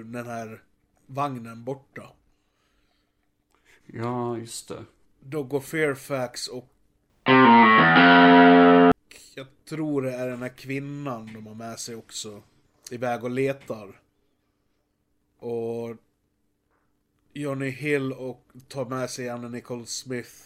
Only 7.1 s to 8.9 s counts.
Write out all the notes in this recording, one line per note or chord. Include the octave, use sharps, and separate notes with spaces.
C3
A#2
A2
E2
F2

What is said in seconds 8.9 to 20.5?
jag tror det är den här kvinnan de har med sig också iväg och letar. Och Johnny Hill och tar med sig Anna Nicole Smith